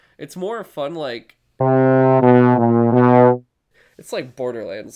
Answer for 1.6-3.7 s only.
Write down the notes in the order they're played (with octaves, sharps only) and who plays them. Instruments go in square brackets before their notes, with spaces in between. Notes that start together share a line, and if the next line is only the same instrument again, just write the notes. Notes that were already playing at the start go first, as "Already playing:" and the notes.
Already playing: [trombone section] C3
B2
A#2
B2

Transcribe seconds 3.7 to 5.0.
it's like Borderlands.